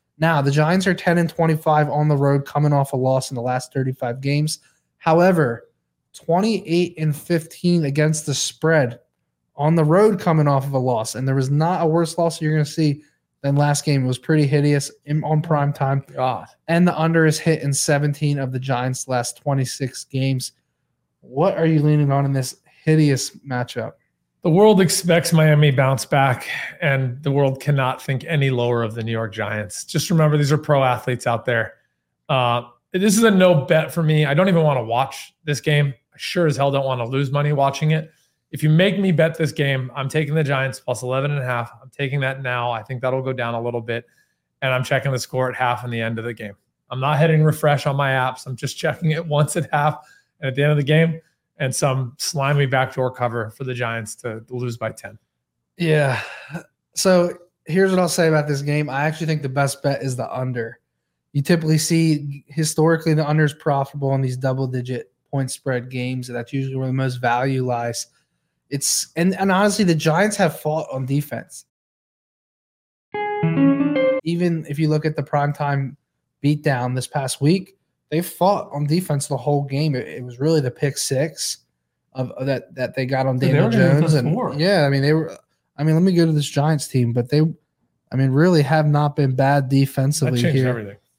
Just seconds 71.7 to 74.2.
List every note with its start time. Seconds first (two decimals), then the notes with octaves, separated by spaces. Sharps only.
73.14 G#4
73.43 E3
73.57 C#4
73.80 D4
73.96 C5